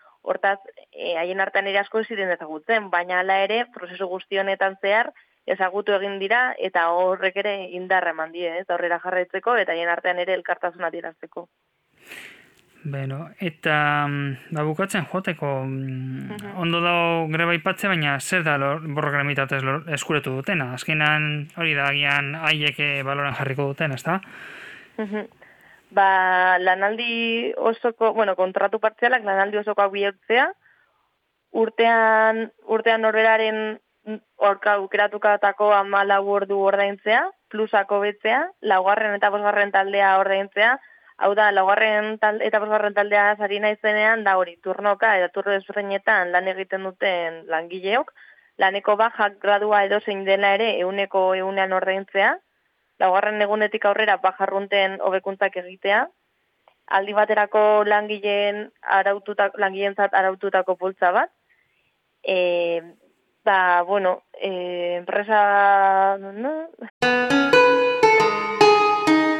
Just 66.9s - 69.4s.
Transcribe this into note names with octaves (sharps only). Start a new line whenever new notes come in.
B3
C#4
B4
A4
G#3
G#4
D#4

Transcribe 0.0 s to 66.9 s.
Hortaz, e, haien hartan ere asko ziren ezagutzen, baina ala ere, prozesu guztionetan zehar, ezagutu egin dira, eta horrek ere indarra eman die, ez, aurrera jarraitzeko, eta haien artean ere elkartasuna dirazteko. Beno, eta mm, ba, bukatzen joteko mm, ondo dago greba ipatze, baina zer da lor, borrokramitatez eskuretu dutena? Azkenan hori da agian haiek baloran jarriko duten, ez da? ba, lanaldi osoko, bueno, kontratu partzialak lanaldi osoko bihurtzea, urtean, urtean norberaren orka ukeratukatako amala ordu ordaintzea, plusako betzea, laugarren eta bosgarren taldea ordaintzea, Hau da, laugarren tal, eta bosgarren taldea zari naizenean, da hori, turnoka eta turro desberdinetan lan egiten duten langileok, laneko bajak gradua edo zein dela ere euneko eunean ordaintzea, laugarren egunetik aurrera bajarrunten hobekuntzak egitea, aldi baterako langileen araututak, langileentzat araututako pultza bat, e, ba, bueno, e, enpresa, no, no,